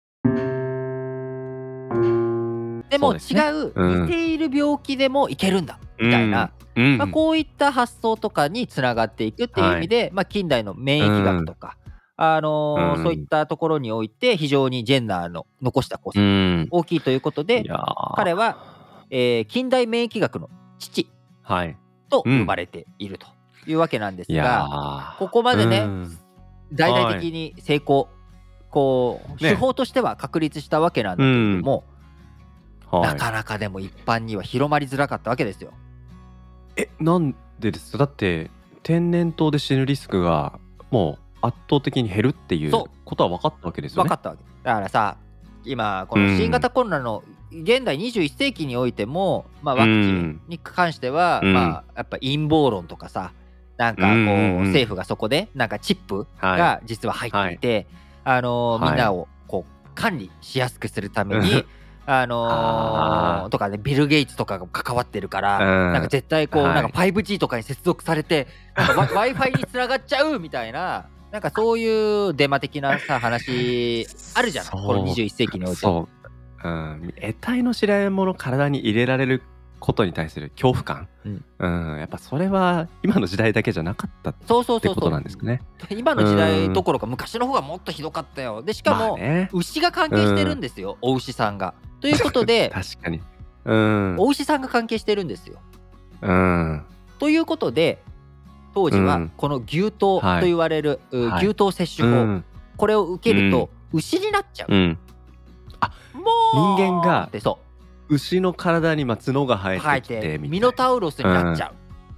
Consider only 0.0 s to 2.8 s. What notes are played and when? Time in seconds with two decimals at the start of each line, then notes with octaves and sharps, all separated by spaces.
0.25 C3
1.91 A#2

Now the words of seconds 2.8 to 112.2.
でも違そう似ている病気でもいけるんだ。みたいな、うん。まあ、こういった発想とかにつながっていくっていう意味で、まあ、近代の免疫学とか、あのーうん。そういったところにおいて非常にジェンダーの残した功う績ん。大きいということで、いやー。彼は、えー近代免疫学の父はい。と呼ばれているというわけなんですが、ー。ここまでね、うん。大々的に成功、こうね。手法としては確立したわけなんだけれども、はい。なかなかでも一般には広まりづらかったわけですよ。えなんでですか？だって天然痘で死ぬリスクがもう圧倒的に減るっていうことは分かったわけですよね。分かったわけ。だからさ 今この新型コロナの現代21世紀においても、まあ、ワクチンに関しては、うん。まあ、やっぱ陰謀論とかさなんかこう、政府がそこでなんかチップはい。が実は入っていて、あのみんなをこう管理しやすくするために、あのーとかねビル・ゲイツとかが関わってるから、うん。なんか絶対こう、はい。なんか 5G とかに接続されて w i f i につながっちゃうみたいななんかそういうデマ的なさ話あるじゃんこの21世紀において。そう、うん、得体の知らないものを体に入れられることに対する恐怖感、うんうんやっぱそれは今の時代だけじゃなかったっそうそうてことそうそうなんですかね。今の時代どころか昔の方がもっとひどかったよでしかも、牛が関係してるんですよ、お牛さんが。ということで 確かに。うん。お牛さんが関係してるんですよ。うん。ということで当時はうんこの牛痘と言われる、うはい牛痘接種法、うん。これを受けると牛になっちゃう。うん。もう人間が牛の体にまあ角が生ええてきてミノタウロスになっちゃう